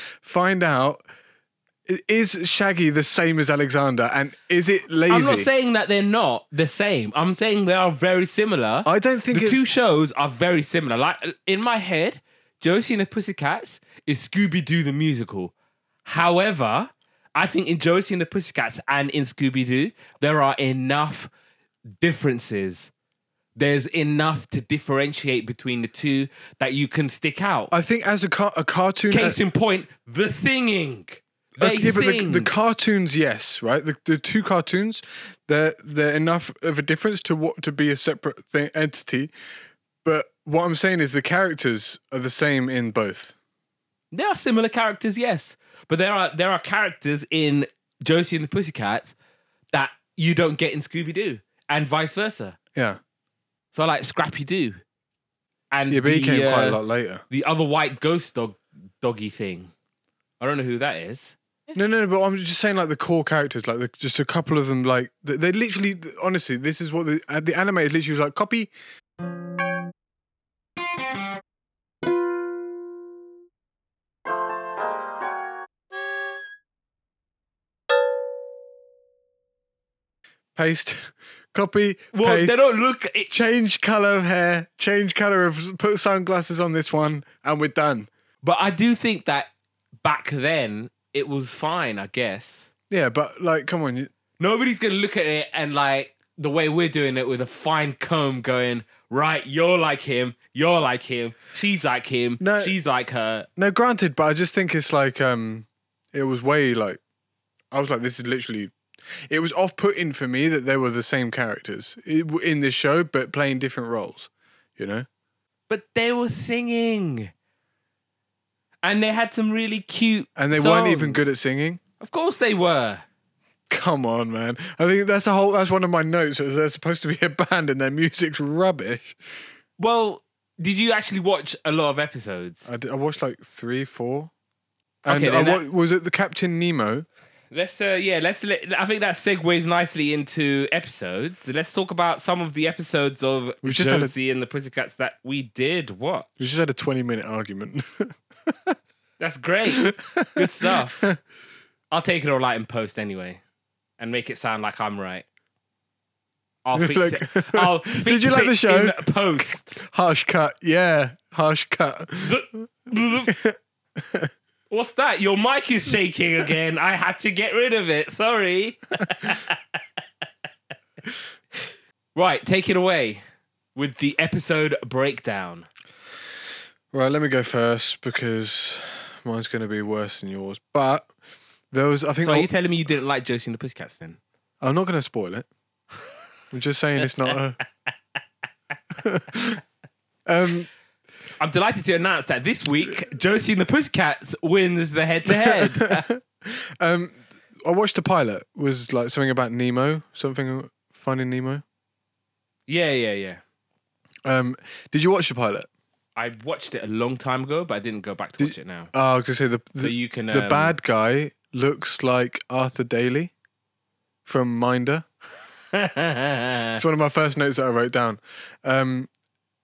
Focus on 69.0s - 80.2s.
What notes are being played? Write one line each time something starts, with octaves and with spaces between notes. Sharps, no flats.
F3 C#4
C#5 G5
F4
C4
G3
F4 B4
F3 A3 C5 C6
A5
G3 G#3 A#3
F#4 C#5 G5 G#5
G4 C#5 G#6
B4 C#5 A5 D#6 F6 A6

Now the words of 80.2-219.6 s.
paste, copy, Well, paste. they don't look. It, Change color of hair, change color of put sunglasses on this one, and we're done. but I do think that back then it was fine. I guess Yeah, but like, come on, you, nobody's gonna look at it and like the way we're doing it with a fine comb, going right. You're like him. You're like him. She's like him. No. She's like her. No, granted, but I just think it's like um, it was way like I was like, this is literally. It was off-putting for me that they were the same characters in this show, but playing different roles. You know, But they were singing. And they had some really cute. and they weren't even good at singing. Of course they were. Come on, man. I think that's a whole. That's one of my notes. is They're supposed to be a band, and their music's rubbish. Well, did you actually watch a lot of episodes? I, did- I watched like three, four. And Okay, I wa- was it the Captain Nemo? Let's uh yeah, let's let, I think that segues nicely into episodes. Let's talk about some of the episodes of We've just had a- Josie and the Pussycats that we did watch. We just had a twenty-minute argument. That's great. Good stuff. I'll take it all out in post anyway, and make it sound like I'm right. I'll fix Look. it. I'll fix Did you like the show? post? Harsh cut. Yeah, harsh cut. What's that? Your mic is shaking again. I had to get rid of it. Sorry. right, take it away with the episode breakdown. Right, let me go first because mine's going to be worse than yours. But there was, I think, So are you telling me you didn't like Josie and the Pussycats then? I'm not going to spoil it. I'm just saying it's not a. um, I'm delighted to announce that this week Josie and the Pussycats wins the head-to-head. um, I watched the pilot. It was like something about Nemo, something finding Nemo. yeah, yeah, yeah. Um, did you watch the pilot? I watched it a long time ago, but I didn't go back to watch it now. Oh, going to say the So the, you can the um, bad guy looks like Arthur Daly from Minder. It's one of my first notes that I wrote down. Um,